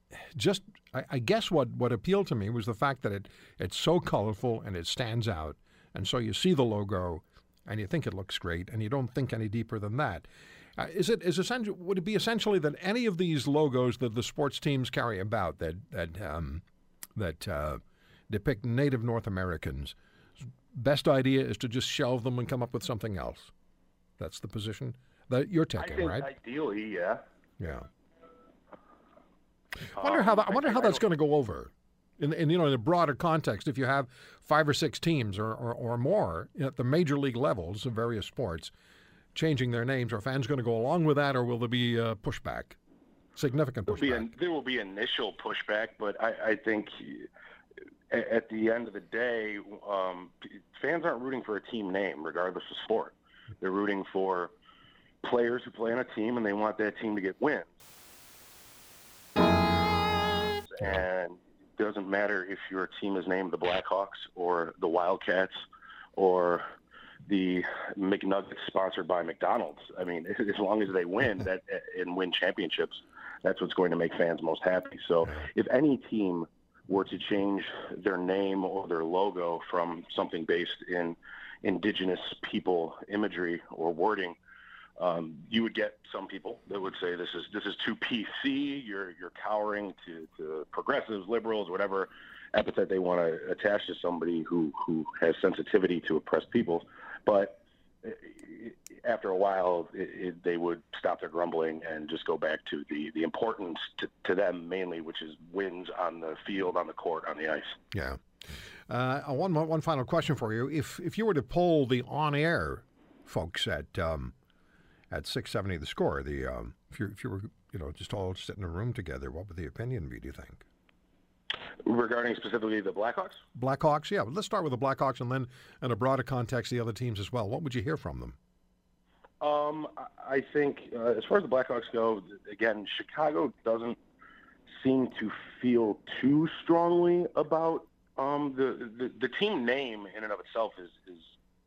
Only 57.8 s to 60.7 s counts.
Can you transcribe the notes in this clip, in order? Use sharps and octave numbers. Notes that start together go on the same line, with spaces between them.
F#1 F2 E4 G#4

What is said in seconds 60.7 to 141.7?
And doesn't matter if your team is named the Blackhawks or the Wildcats or the McNuggets sponsored by McDonald's. I mean, as long as they win that and win championships, that's what's going to make fans most happy. So, if any team were to change their name or their logo from something based in indigenous people imagery or wording, um, you would get some people that would say this is this is too PC. You're you're cowering to, to progressives, liberals, whatever epithet they want to attach to somebody who who has sensitivity to oppressed people. But uh, after a while, it, it, they would stop their grumbling and just go back to the the importance to, to them mainly, which is wins on the field, on the court, on the ice. Yeah. Uh, one one final question for you: If if you were to poll the on-air folks at um, at six seventy the score, the um, if you if you were you know just all sit in a room together, what would the opinion be? Do you think? Regarding specifically the Blackhawks, Blackhawks, yeah. Let's start with the Blackhawks, and then in a broader context, the other teams as well. What would you hear from them? Um, I- I think uh, as far as the Blackhawks go, again, Chicago doesn't seem to feel too strongly about um, the, the the team name in and of itself is is